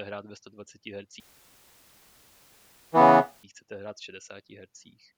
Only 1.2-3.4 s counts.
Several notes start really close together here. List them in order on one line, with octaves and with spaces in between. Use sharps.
E3 B3 C#3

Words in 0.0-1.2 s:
hrát ve 120 Hz,